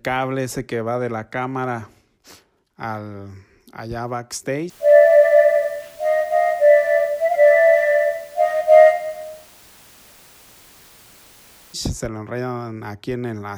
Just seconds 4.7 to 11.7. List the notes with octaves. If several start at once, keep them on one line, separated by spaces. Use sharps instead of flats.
D5 E5
D#5 F5
D#5 F5
D5 E5
E5
F5
D5 E5
D#5 F5
D#5 F5